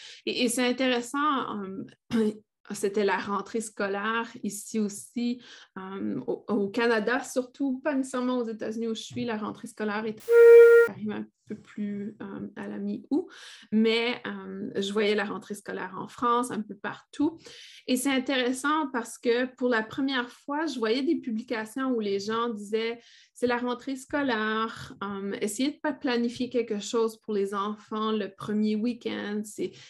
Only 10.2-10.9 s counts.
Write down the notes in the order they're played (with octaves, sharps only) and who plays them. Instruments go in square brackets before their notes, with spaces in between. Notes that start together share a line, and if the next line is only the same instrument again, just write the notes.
[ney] A#4